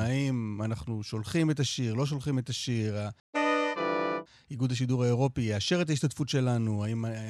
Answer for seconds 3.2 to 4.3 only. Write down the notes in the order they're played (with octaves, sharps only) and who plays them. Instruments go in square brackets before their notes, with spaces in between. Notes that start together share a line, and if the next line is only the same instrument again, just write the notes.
[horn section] D4 B4 D#5
G2 D3 E3 F3 B4 D5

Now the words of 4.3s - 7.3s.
איגוד השידור האירופי יאשר את ההשתתפות שלנו, האם אה,